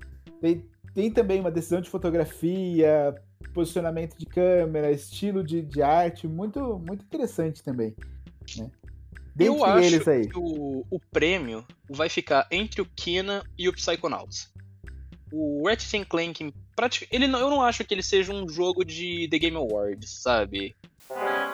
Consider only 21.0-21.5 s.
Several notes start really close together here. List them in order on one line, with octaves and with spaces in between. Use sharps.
C3 B3 G#3 G3 C#4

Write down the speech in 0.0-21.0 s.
tem, tem também uma decisão de fotografia, posicionamento de câmera, estilo de, de arte, muito, muito interessante também. Né? Dentre eu acho que o, o prêmio vai ficar entre o Kina e o Psychonauts. O Ratchet Clank, ele não, eu não acho que ele seja um jogo de The Game Awards, sabe?